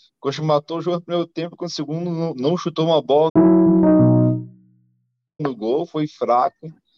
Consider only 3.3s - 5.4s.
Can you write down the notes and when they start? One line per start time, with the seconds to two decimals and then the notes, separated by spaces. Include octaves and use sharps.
3.35 F#3 E4
3.66 F#3
3.83 D#4
3.99 B2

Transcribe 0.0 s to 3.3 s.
Coxa matou o jogo no primeiro tempo, com o segundo não, não chutou uma bola